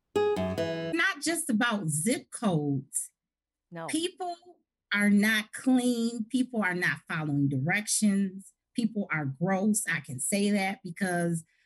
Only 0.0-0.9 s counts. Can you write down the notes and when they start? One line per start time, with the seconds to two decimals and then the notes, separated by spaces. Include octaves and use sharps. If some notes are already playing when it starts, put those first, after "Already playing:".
0.16 G#4
0.36 F#2
0.58 E3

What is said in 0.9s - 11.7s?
not just about zip codes. No. People are not clean, people are not following directions people are gross. I can say that because